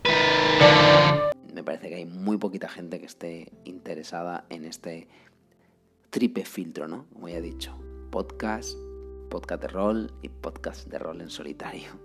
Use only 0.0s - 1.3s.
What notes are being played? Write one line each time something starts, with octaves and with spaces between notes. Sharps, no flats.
D#3 B4
D3 F3 D5